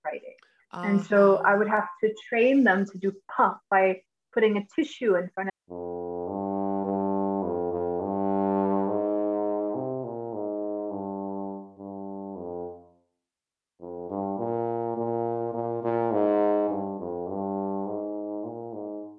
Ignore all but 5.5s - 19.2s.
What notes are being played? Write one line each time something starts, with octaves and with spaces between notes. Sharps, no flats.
F2
G2
G2
F2
F2
G2
G#2
C3
A#2
G#2
G2
G2
F2
F2
G2
A#2
A#2
A#2
A#2
G#2
G2
F2
G2
G#2
A#2
G#2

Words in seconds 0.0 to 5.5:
Friday? Uh-huh. And so uh-huh. I would have to train them to do P by putting a tissue in front